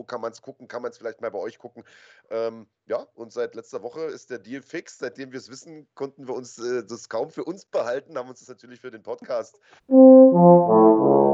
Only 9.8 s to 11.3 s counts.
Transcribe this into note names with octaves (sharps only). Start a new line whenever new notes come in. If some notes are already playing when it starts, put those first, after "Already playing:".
C4
F3
A2
C#2